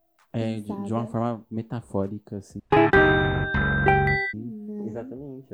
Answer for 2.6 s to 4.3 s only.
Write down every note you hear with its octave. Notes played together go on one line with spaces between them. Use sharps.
A2 D3 E4 G#4
F#1 D2 B2 D#4 G4 G6
F#1 C#2
G4 G5
B6